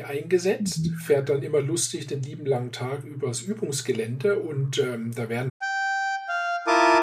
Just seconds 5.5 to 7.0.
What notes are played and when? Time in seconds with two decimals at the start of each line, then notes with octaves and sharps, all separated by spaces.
5.62 G5
6.29 F5
6.67 E4 F4 A#4 A5 D6 D#6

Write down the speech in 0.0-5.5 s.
eingesetzt, fährt dann immer lustig den lieben langen Tag übers Übungsgelände und ähm, da werden